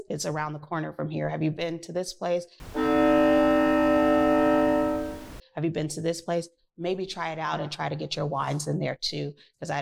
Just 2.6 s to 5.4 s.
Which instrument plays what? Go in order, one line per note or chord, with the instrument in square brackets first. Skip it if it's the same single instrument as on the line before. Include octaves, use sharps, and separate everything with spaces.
[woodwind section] D3 C4 D#4